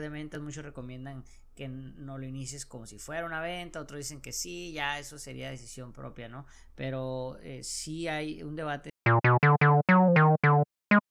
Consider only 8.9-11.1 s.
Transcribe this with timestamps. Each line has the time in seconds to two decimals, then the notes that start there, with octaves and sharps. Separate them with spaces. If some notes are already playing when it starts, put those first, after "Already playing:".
9.06 A#2
9.24 B2
9.43 D3
9.61 D3
9.89 F#3
10.08 F3
10.16 D#3
10.44 D3
10.91 G#3